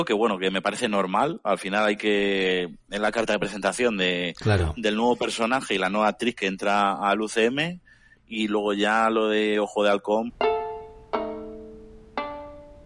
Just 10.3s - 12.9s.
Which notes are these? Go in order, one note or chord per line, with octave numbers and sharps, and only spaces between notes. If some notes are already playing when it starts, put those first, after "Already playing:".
A4 F5
A3 D#4
D4